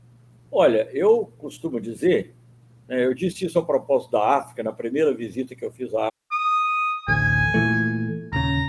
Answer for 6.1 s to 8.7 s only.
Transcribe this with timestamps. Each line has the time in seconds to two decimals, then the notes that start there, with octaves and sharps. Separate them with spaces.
6.31 D#6
7.08 A1 D2 G#5
7.54 A#2 E3 A3
8.33 D#1 C#3 A#5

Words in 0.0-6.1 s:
Olha, eu costumo dizer, né, eu disse isso a propósito da África, na primeira visita que eu fiz à